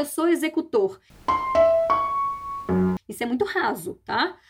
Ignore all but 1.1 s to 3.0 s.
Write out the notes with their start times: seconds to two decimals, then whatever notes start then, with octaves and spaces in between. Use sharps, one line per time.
1.28 C6
1.55 E5
1.90 C#6
2.69 F#2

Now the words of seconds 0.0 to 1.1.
sou executor.